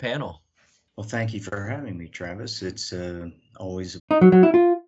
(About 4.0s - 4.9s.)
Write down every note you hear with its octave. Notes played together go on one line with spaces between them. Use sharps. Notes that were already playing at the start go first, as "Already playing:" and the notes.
D#4
F#3
F#3
E4
F4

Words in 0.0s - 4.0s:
panel. Well, thank you for having me, Travis. It's uh, always a